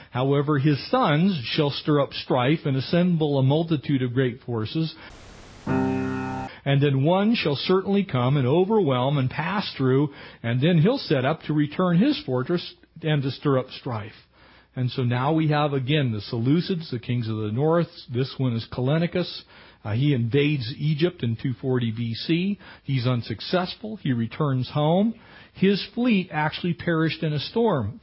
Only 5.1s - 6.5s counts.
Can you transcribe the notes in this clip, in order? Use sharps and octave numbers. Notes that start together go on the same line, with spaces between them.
G2 C3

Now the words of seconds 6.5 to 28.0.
and then one shall certainly come and overwhelm and pass through, and then he'll set up to return his fortress and to stir up strife. And so now we have again the Seleucids, the kings of the north. This one is Callinicus. Uh, he invades Egypt in 240 BC. He's unsuccessful. He returns home. His fleet actually perished in a storm.